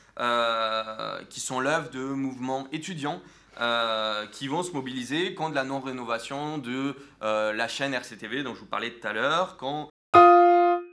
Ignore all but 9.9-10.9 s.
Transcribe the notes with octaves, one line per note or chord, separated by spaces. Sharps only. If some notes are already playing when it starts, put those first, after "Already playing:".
F4 D#6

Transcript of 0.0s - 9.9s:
euh, qui sont l'œuvre de mouvements étudiants euh, qui vont se mobiliser contre la non-rénovation de la chaîne RCTV dont je vous parlais tout à l'heure,